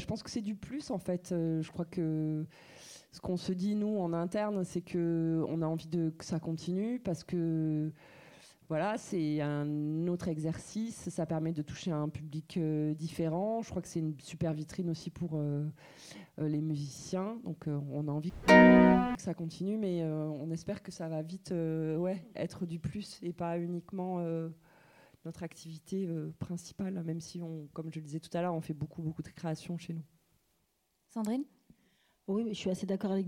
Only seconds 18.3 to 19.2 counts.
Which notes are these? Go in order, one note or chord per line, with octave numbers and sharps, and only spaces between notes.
F#3 B3 D#4 A#4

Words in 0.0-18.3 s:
Je pense que c'est du plus en fait. je crois que ce qu'on se dit nous en interne, c'est que on a envie de que ça continue parce que voilà, c'est un autre exercice. Ça permet de toucher un public euh, différent. Je crois que c'est une super vitrine aussi pour euh, euh, les musiciens. Donc, on a envie